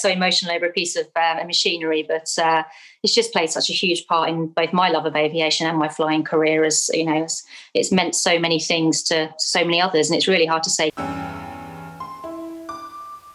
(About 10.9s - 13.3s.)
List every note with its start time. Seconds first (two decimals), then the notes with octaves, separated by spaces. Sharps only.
10.97 E2 G2 C#4 G5 E6
12.00 C6
12.24 E4
12.69 D6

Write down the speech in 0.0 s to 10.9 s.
so emotional over a piece of um, machinery but uh, it's just played such a huge part in both my love of aviation and my flying career as you know it's, it's meant so many things to, to, so many others and it's really hard to say